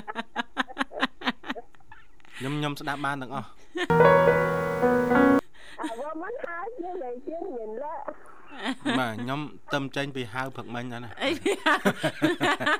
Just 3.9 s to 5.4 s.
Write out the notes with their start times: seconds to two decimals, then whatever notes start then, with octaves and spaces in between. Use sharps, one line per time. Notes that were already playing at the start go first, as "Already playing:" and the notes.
Already playing: E2 A#4
4.00 B4
4.05 C#5
4.27 B4
4.82 B3
5.10 B3
5.15 C#4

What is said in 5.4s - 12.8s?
អើមិនហើយយើងវិញយើងមានលក្ខបាទខ្ញុំទឹមចេញពីហៅព្រឹកមិញហ្នឹងណាអី